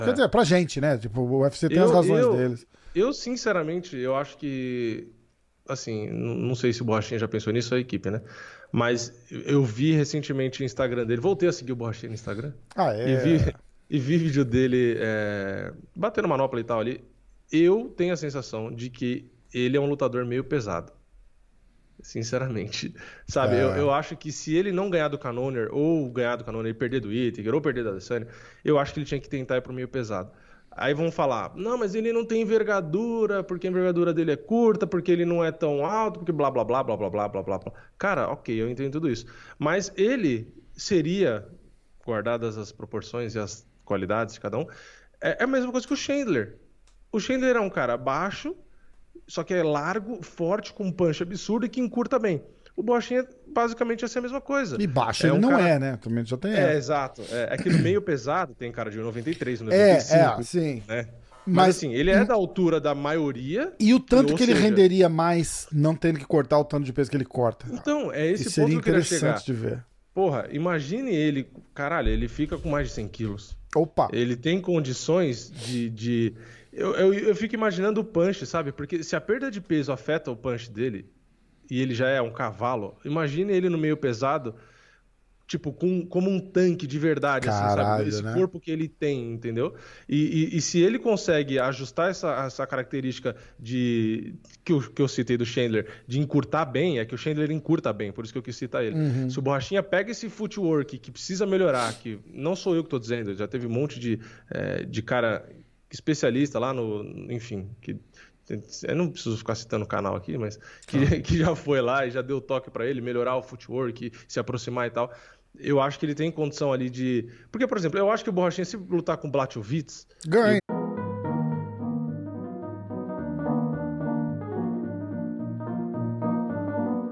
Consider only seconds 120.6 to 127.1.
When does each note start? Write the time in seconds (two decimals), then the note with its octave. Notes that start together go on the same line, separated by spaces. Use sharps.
120.69 F3 G#3 B3 A#4
120.97 G#2 B4
121.24 D#3 A#3 A#4
121.52 G#2 A#4
121.79 D#3 A#3 B3
122.07 G#2 D4
122.26 D#4
122.35 F#3 B3
122.44 F4
122.62 G#2 D#4
122.90 F#3 B3 D#4
123.09 D#4
123.17 D#2 D4
123.39 D4
123.46 D#3 A#3 B3
123.73 D#2 D4
124.00 D#3 A#3 D4
124.28 G#2
124.41 G#4
124.52 F3 A#3 F#4
124.62 F4
124.74 D#4
124.83 G#2 D4
125.01 D#4
125.11 F3 A#3 D4
125.39 A#2 D#4
125.60 D#4
125.66 F3 A#3 F4
125.94 A#2 D#4
126.22 F3 A#3 D#4
126.50 G#2 D4
126.68 D4
126.77 F#3 A#3
126.86 B3